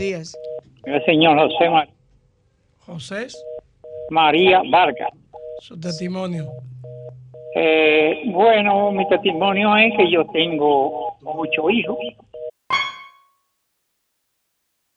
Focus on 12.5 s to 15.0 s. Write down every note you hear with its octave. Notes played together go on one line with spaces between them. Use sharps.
C6 C#6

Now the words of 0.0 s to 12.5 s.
días. El señor José Ma- José, María Vargas. su testimonio. Eh, bueno, mi testimonio es que yo tengo ocho hijos.